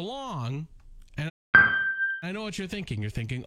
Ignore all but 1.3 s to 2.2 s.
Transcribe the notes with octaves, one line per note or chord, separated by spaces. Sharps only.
G6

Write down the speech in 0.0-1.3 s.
along, and